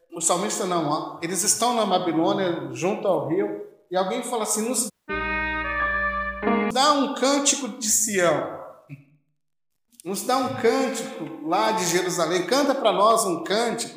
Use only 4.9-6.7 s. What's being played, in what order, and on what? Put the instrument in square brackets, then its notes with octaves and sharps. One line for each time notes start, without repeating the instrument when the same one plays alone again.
[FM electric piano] A#1 G3 [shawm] D#4
[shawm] D5
[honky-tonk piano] D6 G#6
G#3 A#3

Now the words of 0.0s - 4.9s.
o salmista não, eles estão na Babilônia, junto ao rio, e alguém fala assim: nos